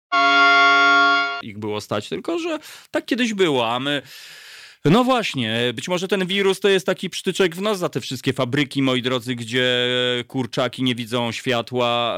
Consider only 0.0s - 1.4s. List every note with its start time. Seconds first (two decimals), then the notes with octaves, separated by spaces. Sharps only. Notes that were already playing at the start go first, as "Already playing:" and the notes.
0.14 F5 C#6